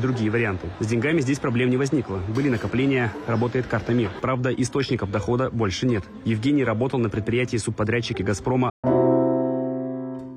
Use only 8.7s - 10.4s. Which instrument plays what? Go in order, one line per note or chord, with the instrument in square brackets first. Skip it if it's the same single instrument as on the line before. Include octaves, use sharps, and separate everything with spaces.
[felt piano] C3 C4 E4 F#4